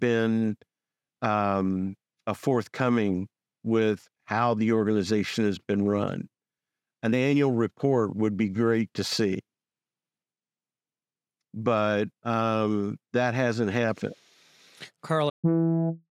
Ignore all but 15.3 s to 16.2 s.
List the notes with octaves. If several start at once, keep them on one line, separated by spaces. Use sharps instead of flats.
E3